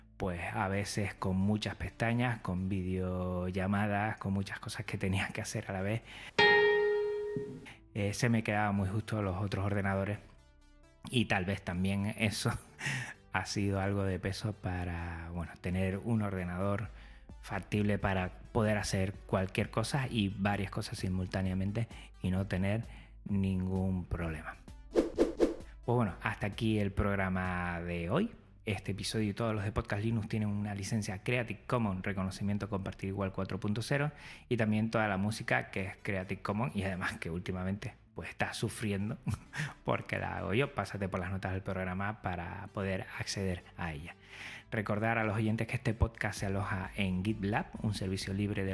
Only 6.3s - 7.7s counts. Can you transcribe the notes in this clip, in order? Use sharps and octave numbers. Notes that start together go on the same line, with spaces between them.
G#4 A#4